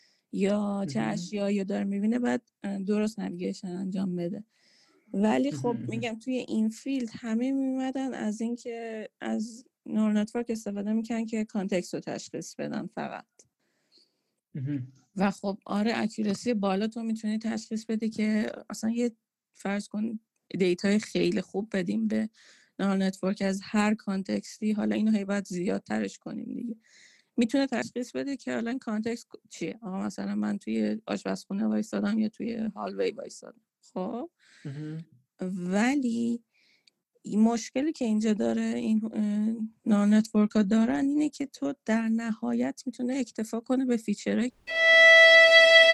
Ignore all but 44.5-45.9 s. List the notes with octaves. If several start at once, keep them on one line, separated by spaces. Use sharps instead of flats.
E5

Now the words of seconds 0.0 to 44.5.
یا چه اشیایی داره می‌بینه بعد درست navigation انجام بده. ولی خب میگم توی این field همه میومدن از اینکه از neural network استفاده می‌کنن که context رو تشخیص بدن فقط. و خب آره accuracy بالا تو می‌تونی تشخیص بده که اصلا یه فرض کن data ی خیلی خوب بدیم به neural network از هر context ی. حالا اینو هی باید زیاد ترش کنیم دیگه. می‌تونه تشخیص بده که الان context چیه؟ آقا مثلا من توی آشپزخونه وایستادم یا توی hallway وایستادم. خب؟ ولی مشکلی که اینجا داره این neural network ها دارن اینه که تو در نهایت می‌تونه اکتفا کنه به feature هایی